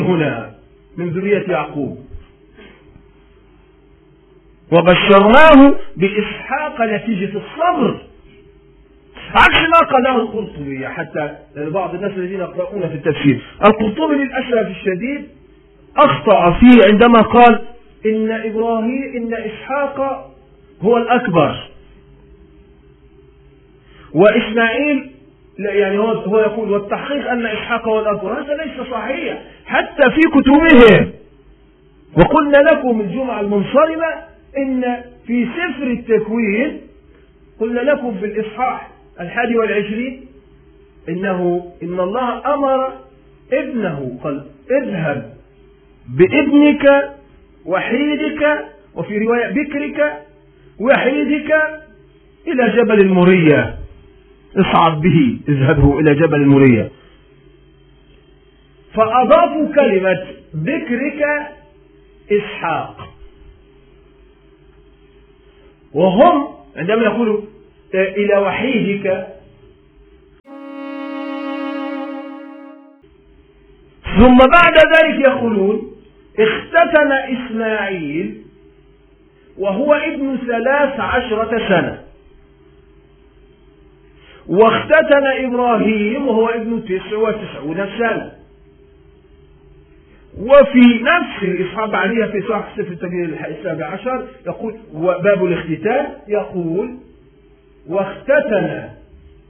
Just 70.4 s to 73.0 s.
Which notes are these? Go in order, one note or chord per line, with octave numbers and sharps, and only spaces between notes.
C#4 D#4